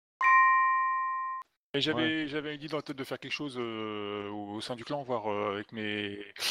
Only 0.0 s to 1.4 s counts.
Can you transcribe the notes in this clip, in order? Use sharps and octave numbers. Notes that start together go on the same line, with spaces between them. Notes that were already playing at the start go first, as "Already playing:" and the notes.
C6 A#6 D7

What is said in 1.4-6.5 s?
Et j'avais dit dans la tête de faire quelque chose euh, au, au sein du clan, voir euh, avec mes